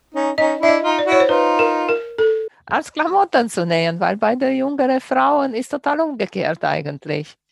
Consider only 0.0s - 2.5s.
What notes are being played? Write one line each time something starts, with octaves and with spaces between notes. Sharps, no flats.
C#4 D#4
C#4 D#4 D#5
D4 E4 E5
D#5
D#4 F4
D5
E4 F#4
C#5
C5
D#4 F4 B4
A#4
A#4
A4